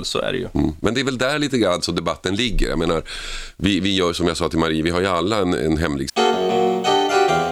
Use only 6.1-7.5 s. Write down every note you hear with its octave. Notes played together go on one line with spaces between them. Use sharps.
A#3 C#4 F#4 G#4 A4
F#2
A#2 F#3
D4 G4 A4 D#5 F#5
F#4 G4 B4 D5 F5
E2 C4 F5 D6